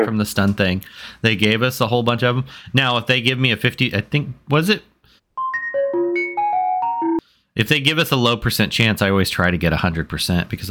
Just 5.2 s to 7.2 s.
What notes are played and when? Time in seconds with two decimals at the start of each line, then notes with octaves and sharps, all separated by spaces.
5.37 C6
5.54 A#6
5.74 C#5
5.94 F4
6.16 C#7
6.37 G#5
6.53 F#5
6.82 A#5
7.02 E4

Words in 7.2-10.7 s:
If they give us a low percent chance, I always try to get 100% because